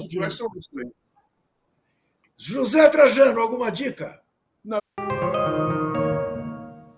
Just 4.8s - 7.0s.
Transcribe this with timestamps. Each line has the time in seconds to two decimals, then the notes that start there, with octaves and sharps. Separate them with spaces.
4.98 G#3 G4
5.10 C5
5.22 F3 C#5
5.34 D#5
5.46 D#3
5.70 D#3
5.94 A#3 C#5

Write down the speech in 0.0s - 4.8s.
é culturais são essas aí. José Trajano, alguma dica? Não,